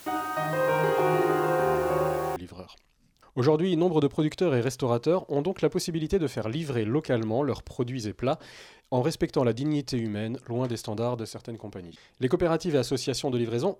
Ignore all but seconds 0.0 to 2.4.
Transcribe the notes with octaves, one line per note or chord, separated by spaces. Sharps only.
D#4 F#5
D#3 D#5
C5
D#3 A#4
G#4
D#3 F#4
F4
D#4 G#4
C5
D#2 F4
F#4
D#3 C#5